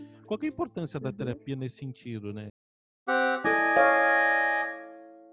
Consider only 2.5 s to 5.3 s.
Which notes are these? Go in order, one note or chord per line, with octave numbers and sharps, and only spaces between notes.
C4 G4 F#5
E4 A4 D5 D#5 G#5
A4 C#5 F5